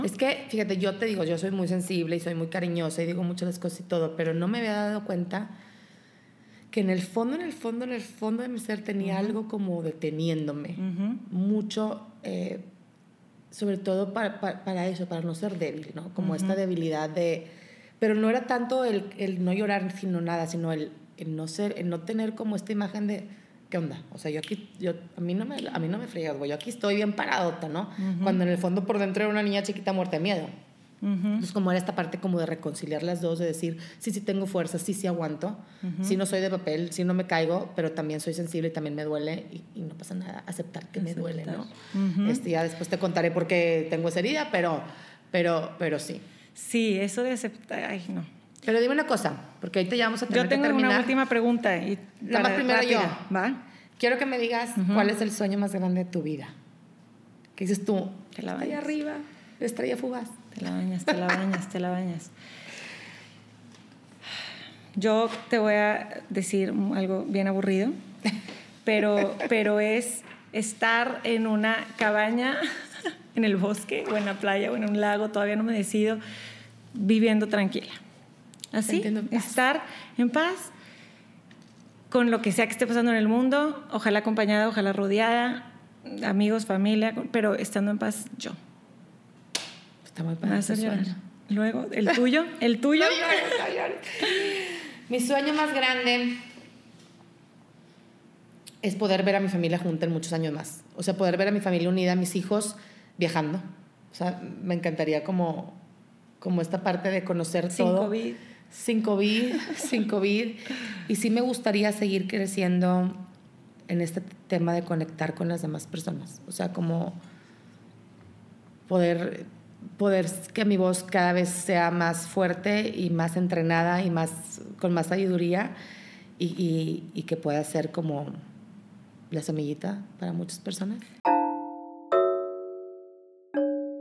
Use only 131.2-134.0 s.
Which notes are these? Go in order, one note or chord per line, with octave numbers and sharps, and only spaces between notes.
D4 E4 C5 F5 A5 A#5
F#4 A#4 C#5 E5 D#6 E6
D4 C#5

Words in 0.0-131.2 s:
Es que, fíjate, yo te digo, yo soy muy sensible y soy muy cariñosa y digo muchas cosas y todo, pero no me había dado cuenta que en el fondo, en el fondo, en el fondo de mi ser tenía algo como deteniéndome. Mucho, eh, sobre todo para, para, eso, para no ser débil, ¿no? Como esta debilidad de... Pero no era tanto el, el no llorar, sino nada, sino el, el no ser, el no tener como esta imagen de ¿qué onda? O sea, yo aquí, yo, a mí no me, a mí no me güey. Yo aquí estoy bien paradota, ¿no? Cuando en el fondo por dentro era una niña chiquita muerta de miedo. Entonces, como era esta parte como de reconciliar las dos, de decir, sí, sí tengo fuerza, sí, sí aguanto, sí no soy de papel, sí no me caigo, pero también soy sensible y también me duele y, no pasa nada, aceptar que me duele, ¿no? este, ya después te contaré por qué tengo esa herida, pero, pero, pero sí. Sí, eso de aceptar, ay, no pero dime una cosa, porque ahorita ya vamos a tener Yo tengo una última pregunta. Y Nada más primero yo. ¿Va? Quiero que me digas cuál es el sueño más grande de tu vida. ¿Qué dices tú? Te la bañas. arriba, estrella fugaz. Te la bañas, te la bañas, te la bañas. Yo te voy a decir algo bien aburrido, pero, pero es estar en una cabaña en el bosque o en la playa o en un lago, todavía no me decido, viviendo tranquila. Así, en paz. estar en paz con lo que sea que esté pasando en el mundo, ojalá acompañada, ojalá rodeada, amigos, familia, pero estando en paz yo. Está muy padre. sueño. Luego, el tuyo, el tuyo. No llores, no llores. Mi sueño más grande es poder ver a mi familia junta en muchos años más. O sea, poder ver a mi familia unida, a mis hijos viajando. O sea, me encantaría como, como esta parte de conocer Sin todo. COVID. Sin COVID, sin COVID. Y sí me gustaría seguir creciendo en este tema de conectar con las demás personas. O sea, como poder, poder que mi voz cada vez sea más fuerte y más entrenada y más, con más sabiduría y, y- y que pueda ser como la semillita para muchas personas.